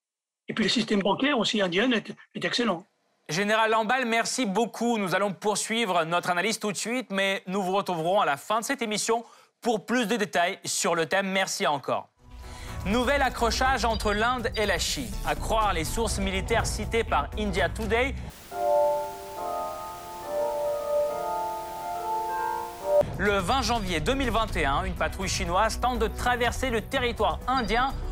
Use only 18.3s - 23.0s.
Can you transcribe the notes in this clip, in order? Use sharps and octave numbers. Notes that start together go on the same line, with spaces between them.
G3 D4 F4 F5
A3 C4 F4 D#5
A3 C4 D#4 D5
A#4
D5
D#5
D5
D#5
F3 A3 D#4 F5
G5
F5
A#3 F4 A4
C5
A#4
G3 A#3 D#4 D5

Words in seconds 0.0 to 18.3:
Et puis le système bancaire aussi indien est, est excellent. Général Lamballe, merci beaucoup. Nous allons poursuivre notre analyse tout de suite, mais nous vous retrouverons à la fin de cette émission pour plus de détails sur le thème. Merci encore. Nouvel accrochage entre l'Inde et la Chine. À croire les sources militaires citées par India Today,